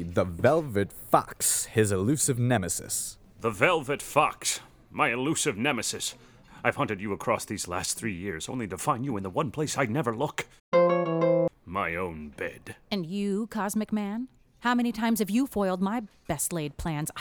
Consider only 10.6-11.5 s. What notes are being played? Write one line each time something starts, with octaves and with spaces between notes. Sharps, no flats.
F3 C5
C#5
E3 C#5
C5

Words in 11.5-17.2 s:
my own bed. And you, Cosmic Man? How many times have you foiled my best laid plans?